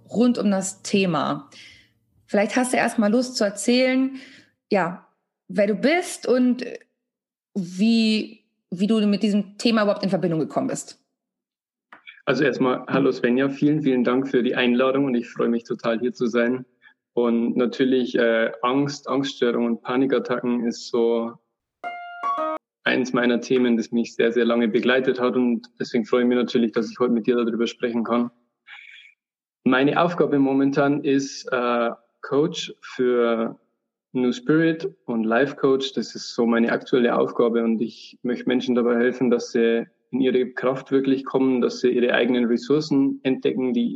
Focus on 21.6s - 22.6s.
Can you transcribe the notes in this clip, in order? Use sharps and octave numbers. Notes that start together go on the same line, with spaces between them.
F5
C#6
D#4